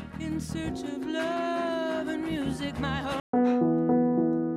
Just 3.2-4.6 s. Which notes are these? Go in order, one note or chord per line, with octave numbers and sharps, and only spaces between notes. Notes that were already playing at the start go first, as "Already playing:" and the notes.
B3
E3
B3
E3